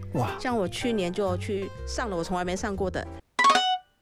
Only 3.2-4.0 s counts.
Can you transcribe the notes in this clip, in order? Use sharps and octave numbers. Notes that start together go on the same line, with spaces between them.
B5
C#6
D#5
F#5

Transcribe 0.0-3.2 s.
哇，像我去年就去上了我从来没上过的